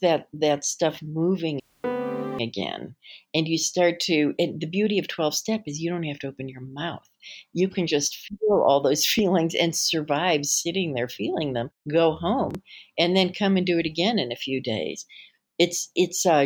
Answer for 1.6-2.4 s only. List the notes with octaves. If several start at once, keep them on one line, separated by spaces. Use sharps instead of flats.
D3 A3 B3 C4 G4